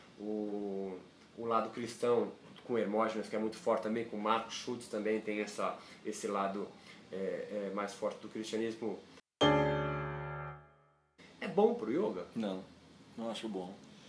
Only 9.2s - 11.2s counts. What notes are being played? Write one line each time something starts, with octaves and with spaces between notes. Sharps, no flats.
D2 C#4 D4 G#4 D5 G7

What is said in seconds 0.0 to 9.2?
o, o lado cristão com Hermógenes, que é muito forte também, com Marcos Schultz também tem essa, esse lado é, é, mais forte do cristianismo.